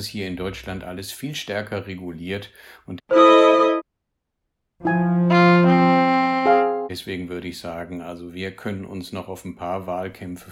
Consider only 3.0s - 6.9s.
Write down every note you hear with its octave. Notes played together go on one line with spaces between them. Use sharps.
E4 A4 C5 D#5
F3 E4 G#5
F4
C4
G#4 F5